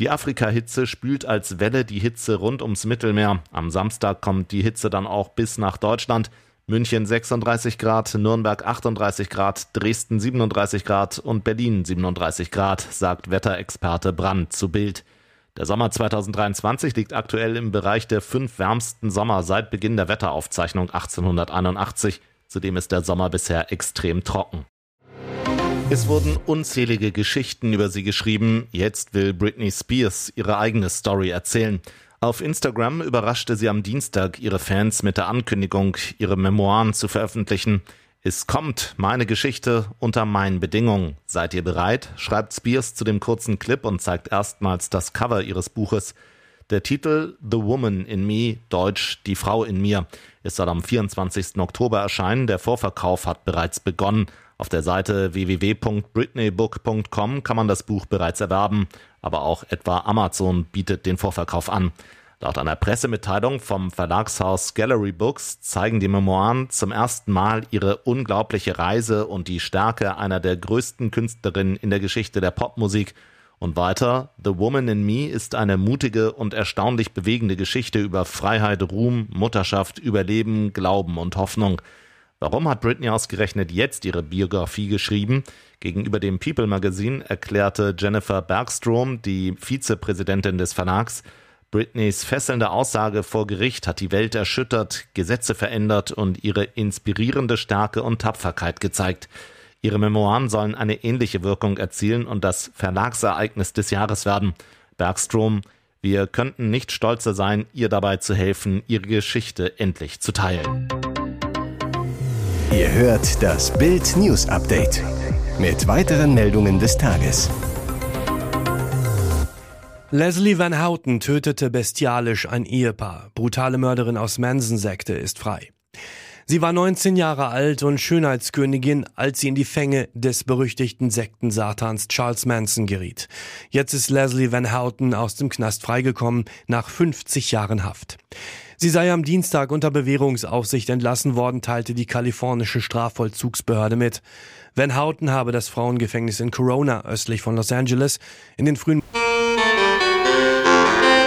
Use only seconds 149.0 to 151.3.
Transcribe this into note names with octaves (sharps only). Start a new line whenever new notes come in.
A#3
A3
G3
F#4
C3
F2
A2
C4